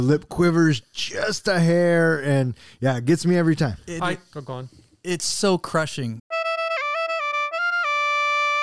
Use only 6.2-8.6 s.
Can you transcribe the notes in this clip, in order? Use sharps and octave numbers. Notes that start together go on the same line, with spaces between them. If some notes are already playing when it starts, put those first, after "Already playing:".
E5
E5
E5
E5
C5
D5
E5
E5
D5
D5
E5
F5
F5
D5